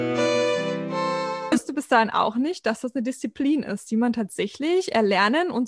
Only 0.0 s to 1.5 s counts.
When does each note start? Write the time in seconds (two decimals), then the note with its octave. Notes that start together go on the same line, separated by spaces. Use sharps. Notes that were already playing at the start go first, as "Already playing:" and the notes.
Already playing: B2 B3 E4
0.15 B4 D5
0.53 E3 G3 C4
0.90 A4 C5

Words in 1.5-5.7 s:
wusste bis dahin auch nicht, dass das eine Disziplin ist, die man tatsächlich erlernen und